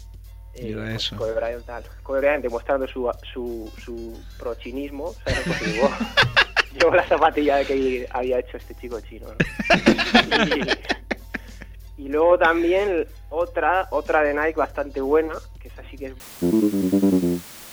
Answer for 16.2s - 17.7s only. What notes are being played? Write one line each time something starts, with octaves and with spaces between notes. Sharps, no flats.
F2
A2
G#2
G2
F#2
G2
G2
F#2
F2